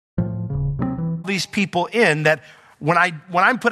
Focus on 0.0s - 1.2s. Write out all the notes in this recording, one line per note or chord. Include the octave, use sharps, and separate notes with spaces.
A2 F3
D#1 C#3
C3 F#3 G#3 C4
E3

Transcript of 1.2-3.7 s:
these people in that when, I, when I'm put